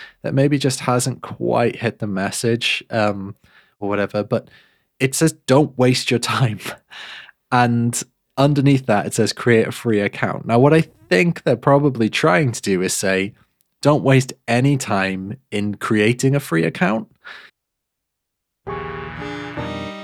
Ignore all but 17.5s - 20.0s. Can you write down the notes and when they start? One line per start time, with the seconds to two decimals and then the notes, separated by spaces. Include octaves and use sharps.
18.67 A#1 D#2 A#2 C#3 E3 G4 G#4 C#6
19.17 E2 D4 G#4
19.57 F2 B2 D#3 G3 D4 D#4 A#4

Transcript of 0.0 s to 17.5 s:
that maybe just hasn't quite hit the message um, or whatever. But it says, don't waste your time. And underneath that, it says, create a free account. Now, what I think they're probably trying to do is say, don't waste any time in creating a free account